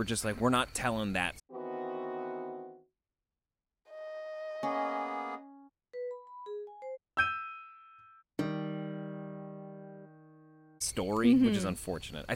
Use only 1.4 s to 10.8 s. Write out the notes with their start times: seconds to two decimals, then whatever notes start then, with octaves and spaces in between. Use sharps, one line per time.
1.51 D#3 E3 B3 C4 F#4
3.90 D#5
4.63 A#3 B3 C#4 G#4
5.93 B4
6.11 B5
6.27 B5
6.46 G#4
6.67 G#5
6.82 C5
7.17 E6 G6 D#7
8.39 D#3 G3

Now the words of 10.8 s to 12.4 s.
story, which is unfortunate. I